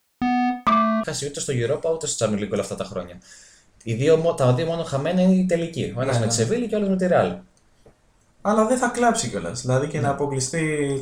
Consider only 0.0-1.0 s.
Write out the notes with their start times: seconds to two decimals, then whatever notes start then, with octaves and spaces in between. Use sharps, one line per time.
0.22 B3
0.67 A3 D6